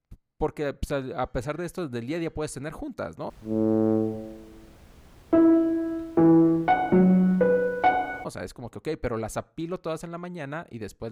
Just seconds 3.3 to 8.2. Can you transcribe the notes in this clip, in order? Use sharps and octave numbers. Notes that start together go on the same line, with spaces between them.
A2
E4
E3
F#5
F#3
B4
F#5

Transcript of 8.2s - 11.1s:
O sea, es como que, ok, pero las apilo todas en la mañana y después